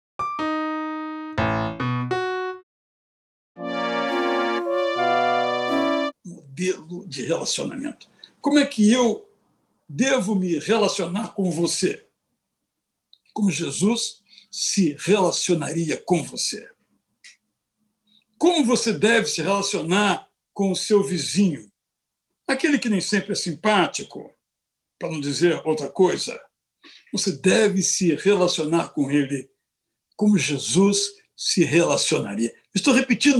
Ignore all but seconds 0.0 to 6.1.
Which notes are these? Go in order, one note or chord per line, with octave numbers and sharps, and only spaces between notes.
D6
D#4
A1
B2
F#4
F3 A#3 C#4 D5
C4 F4
C#5 D5
B2 F5
C#4 E4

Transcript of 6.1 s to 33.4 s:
modelo de relacionamento. Como é que eu devo me relacionar com você? Como Jesus se relacionaria com você? Como você deve se relacionar com o seu vizinho? Aquele que nem sempre é simpático, para não dizer outra coisa. Você deve se relacionar com ele como Jesus se relacionaria. Estou repetindo